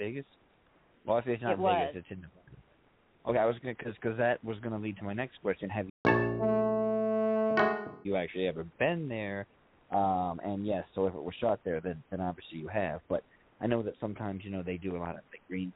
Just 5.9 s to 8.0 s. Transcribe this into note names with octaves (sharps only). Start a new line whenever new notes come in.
A#1 C#5 A5
A3
G#3 F#4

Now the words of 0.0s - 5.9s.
Vegas? Well, if it's not It in was. Vegas, it's in. Okay, I was gonna because because that was gonna lead to my next question. Have